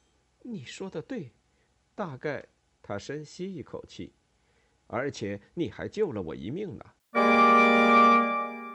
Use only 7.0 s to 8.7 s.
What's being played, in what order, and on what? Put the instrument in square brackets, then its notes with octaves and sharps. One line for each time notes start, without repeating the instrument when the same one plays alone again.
[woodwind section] G3 G#3 A#3 A#4 D5 D6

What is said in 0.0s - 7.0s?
你说的对，大概。他深吸一口气，而且你还救了我一命呢。